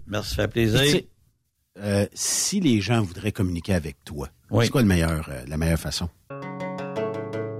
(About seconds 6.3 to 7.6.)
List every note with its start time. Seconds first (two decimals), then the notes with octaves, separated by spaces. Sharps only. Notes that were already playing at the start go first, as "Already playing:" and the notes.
Already playing: C#3 F#4
6.42 F#3
6.60 F#3
6.78 C#3
6.96 A2 A3
7.14 A2
7.33 A2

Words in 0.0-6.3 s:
Merci, ça fait plaisir. euh, si les gens voudraient communiquer avec toi, Oui. c'est quoi le meilleur, euh, la meilleure façon?